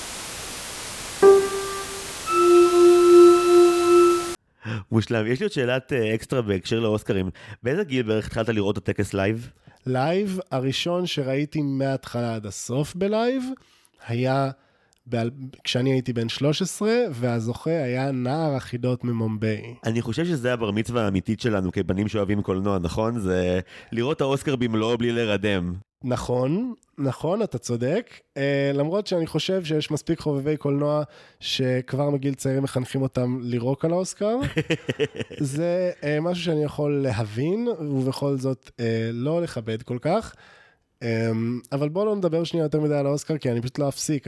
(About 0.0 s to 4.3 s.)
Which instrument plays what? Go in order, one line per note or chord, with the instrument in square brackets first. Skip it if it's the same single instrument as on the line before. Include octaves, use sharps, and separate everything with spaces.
[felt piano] G4
[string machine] F4 [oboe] E6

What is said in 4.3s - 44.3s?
מושלם. יש לי עוד שאלת אה, אקסטרה בהקשר לאוסקרים. באיזה גיל בערך התחלת לראות את הטקס live? live הראשון שראיתי מההתחלה עד הסוף ב live היה כשאני הייתי בן 13, והזוכה היה נער החידות ממומביי. אני חושב שזה הבר מצווה האמיתית שלנו כבנים שאוהבים קולנוע, נכון? זה לראות את האוסקר במלואו בלי להירדם. נכון, נכון, אתה צודק. Uh, למרות שאני חושב שיש מספיק חובבי קולנוע שכבר מגיל צעיר מחנכים אותם לירוק על האוסקר. זה uh, משהו שאני יכול להבין, ובכל זאת uh, לא לכבד כל כך. אמ, אבל בואו לא נדבר שנייה יותר מדי על האוסקר, כי אני פשוט לא אפסיק,